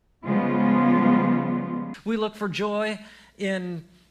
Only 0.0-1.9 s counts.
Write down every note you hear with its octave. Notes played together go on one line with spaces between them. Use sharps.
C#3 F3 G3 G#3 B3 F4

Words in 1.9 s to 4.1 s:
We look for joy in